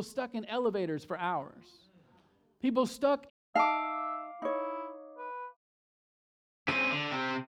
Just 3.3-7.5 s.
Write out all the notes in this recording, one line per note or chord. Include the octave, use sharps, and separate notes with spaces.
D#4 E5 F5 A5 D6
D#4 E4 C#5
B4
C4 C#4 D#7
D3
C3 C4